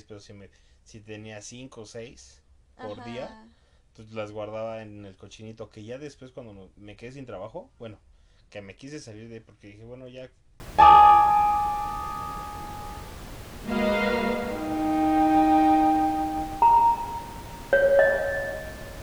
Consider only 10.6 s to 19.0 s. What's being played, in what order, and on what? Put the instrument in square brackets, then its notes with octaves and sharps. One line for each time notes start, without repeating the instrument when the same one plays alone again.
[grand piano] G#5 A5 D6 D#6
[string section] G#3 A#3 F#4 B4 D#5 F5
[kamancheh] D#4 G5
[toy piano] A#5
C#5
D#5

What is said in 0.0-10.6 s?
pesos. Si, me, si tenía 5 o 6 por día, entonces las guardaba en el cochinito. Que ya después, cuando me quedé sin trabajo, bueno, que me quise salir de porque dije, bueno, ya,